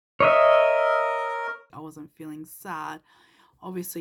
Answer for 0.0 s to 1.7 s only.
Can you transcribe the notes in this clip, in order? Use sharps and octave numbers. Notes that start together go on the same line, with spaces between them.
A#4 C#5 D#5 E5